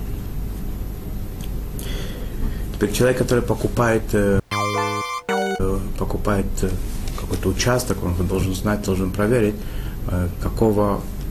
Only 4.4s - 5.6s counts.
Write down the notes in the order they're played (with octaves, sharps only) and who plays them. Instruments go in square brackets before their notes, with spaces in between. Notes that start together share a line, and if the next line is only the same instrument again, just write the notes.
[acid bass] G#2 [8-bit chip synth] C6 D6
[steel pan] B4 F5 A5
[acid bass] G3 [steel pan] A#4 [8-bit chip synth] F#5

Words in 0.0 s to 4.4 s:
Теперь человек, который покупает,